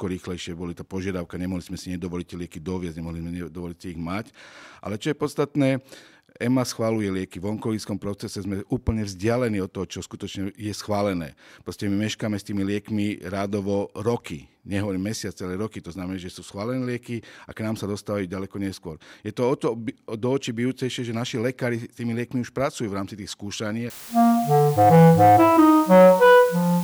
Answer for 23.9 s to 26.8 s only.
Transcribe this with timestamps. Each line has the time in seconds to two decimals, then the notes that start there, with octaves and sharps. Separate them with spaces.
24.11 A#3
24.45 D3
24.76 G#2
24.90 E3
25.14 G#2
25.38 E4
25.58 D#4
25.89 F#3
26.21 B4
26.51 F3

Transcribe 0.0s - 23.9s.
rýchlejšie, boli to požiadavka, nemohli sme si nedovoliť tie lieky doviezť, nemohli sme nedovoliť ich mať. Ale čo je podstatné, EMA schváluje lieky. V onkologickom procese sme úplne vzdialení od toho, čo skutočne je schválené. Proste my meškáme s tými liekmi rádovo roky. Nehovorím mesiac, celé roky. To znamená, že sú schválené lieky a k nám sa dostávajú ďaleko neskôr. Je to o to do očí bijúcejšie, že naši lekári s tými liekmi už pracujú v rámci tých skúšaní